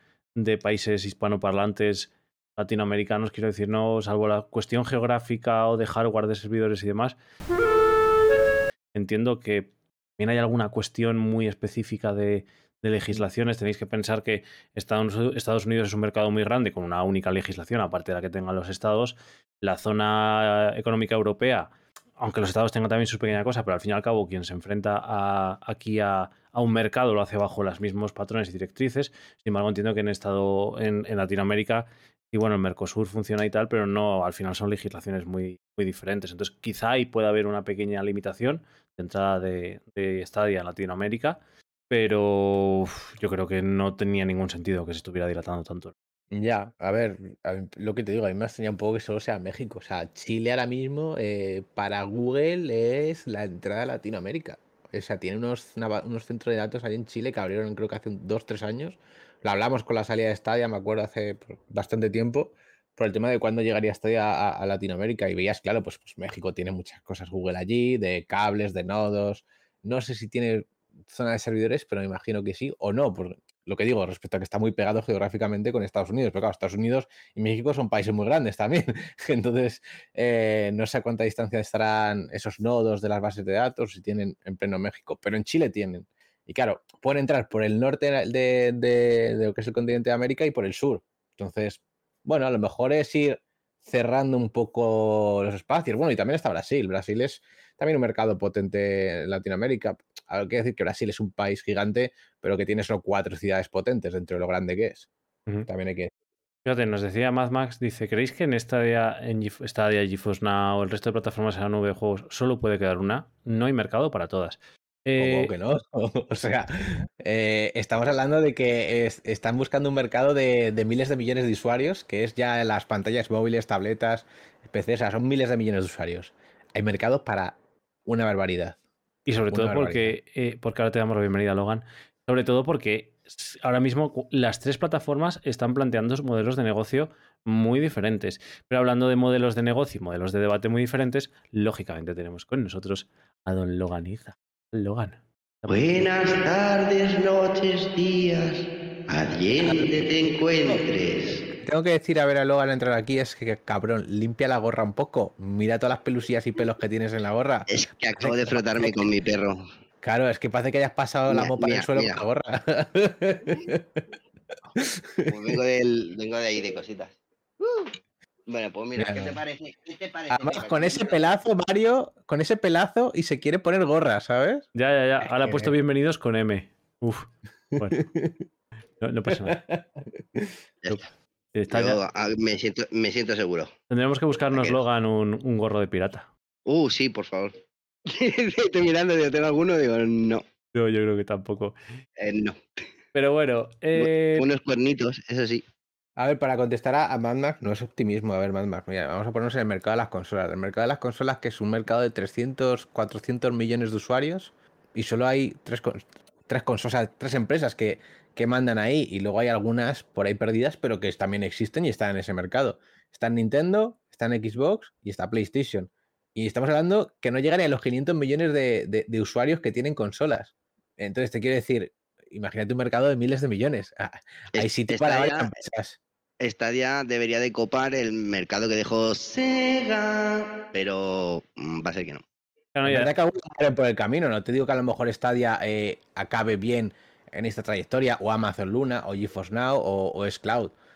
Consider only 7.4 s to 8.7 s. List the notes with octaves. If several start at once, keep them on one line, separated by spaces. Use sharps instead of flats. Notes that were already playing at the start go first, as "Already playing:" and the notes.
F4
A#4
A4
C#5
C#5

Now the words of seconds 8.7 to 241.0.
entiendo que también hay alguna cuestión muy específica de, legislaciones. Tenéis que pensar que Estados Unidos es un mercado muy grande con una única legislación, aparte de la que tengan los estados. La zona económica europea aunque los estados tengan también sus pequeñas cosas, pero al fin y al cabo quien se enfrenta aquí a, un mercado lo hace bajo los mismos patrones y directrices. Sin embargo, entiendo que en estado en, Latinoamérica y bueno, el Mercosur funciona y tal, pero no, al final son legislaciones muy, muy diferentes. Entonces, quizá ahí pueda haber una pequeña limitación de entrada de, de en Latinoamérica, pero yo creo que no tenía ningún sentido que se estuviera dilatando tanto ya, a ver, lo que te digo, a mí me extraña un poco que solo sea México. O sea, Chile ahora mismo eh, para Google es la entrada a Latinoamérica. O sea, tiene unos, unos centros de datos ahí en Chile que abrieron creo que hace dos, tres años. Lo hablamos con la salida de Stadia, me acuerdo, hace bastante tiempo, por el tema de cuándo llegaría Stadia a, Latinoamérica. Y veías, claro, pues, pues México tiene muchas cosas Google allí, de cables, de nodos. No sé si tiene zona de servidores, pero me imagino que sí o no, porque lo que digo respecto a que está muy pegado geográficamente con Estados Unidos, pero claro, Estados Unidos y México son países muy grandes también, entonces eh, no sé a cuánta distancia estarán esos nodos de las bases de datos si tienen en pleno México, pero en Chile tienen. Y claro, pueden entrar por el norte de, de lo que es el continente de América y por el sur. Entonces, bueno, a lo mejor es ir cerrando un poco los espacios. Bueno, y también está Brasil. Brasil es también un mercado potente en Latinoamérica. Hay que decir que Brasil es un país gigante, pero que tiene solo cuatro ciudades potentes dentro de lo grande que es. También hay que. Fíjate, nos decía Mad Max, dice, ¿creéis que en esta en Stadia, GeForce Now o el resto de plataformas en la nube de juegos solo puede quedar una? No hay mercado para todas. Eh, que no? o sea, eh, estamos hablando de que están buscando un mercado de, miles de millones de usuarios, que es ya las pantallas móviles, tabletas, PCs, o sea, son miles de millones de usuarios. Hay mercado para una barbaridad. Y sobre todo porque, eh, porque ahora te damos la bienvenida, Logan. Sobre todo porque ahora mismo las tres plataformas están planteando modelos de negocio muy diferentes. Pero hablando de modelos de negocio y modelos de debate muy diferentes, lógicamente tenemos con nosotros a don Logan Iza. Logan. Buenas tardes, noches, días. Allí donde te encuentres tengo que decir a ver a Logan entrar aquí es que, cabrón, limpia la gorra un poco. Mira todas las pelusillas y pelos que tienes en la gorra. Es que acabo de frotarme con mi perro. Claro, es que parece que hayas pasado la mopa en el suelo con la gorra. Pues vengo, del, vengo de ahí de cositas. Bueno, pues mira, ¿qué te parece? Además, con ese pelazo, Mario, con ese pelazo y se quiere poner gorra, ¿sabes? Ya, ya, ya. Ahora ha puesto bienvenidos con M. Uf. Bueno. No, pasa nada. Ah, me, siento, me siento seguro. Tendríamos que buscarnos, Logan, un, gorro de pirata. Uh, sí, por favor. Estoy mirando, digo, ¿tengo alguno? Digo, no. No, yo creo que tampoco. Eh, no. Pero bueno. Eh, Unos cuernitos, eso sí. A ver, para contestar a, Mad Max, no es optimismo. A ver, Mad Max, mira, vamos a ponernos en el mercado de las consolas. El mercado de las consolas, que es un mercado de 300, 400 millones de usuarios, y solo hay tres, tres consolas, tres empresas que, que mandan ahí, y luego hay algunas por ahí perdidas, pero que también existen y están en ese mercado. Está Nintendo, está en Xbox y está PlayStation. Y estamos hablando que no llegan a los 500 millones de, de usuarios que tienen consolas. Entonces, te quiero decir, imagínate un mercado de miles de millones. Ah, hay sitio para varias empresas. Stadia debería de copar el mercado que dejó Sega, pero mm, va a ser que no. Que por el camino, no te digo que a lo mejor Stadia eh, acabe bien en esta trayectoria, o Amazon Luna, o GeForce Now, o, o Cloud.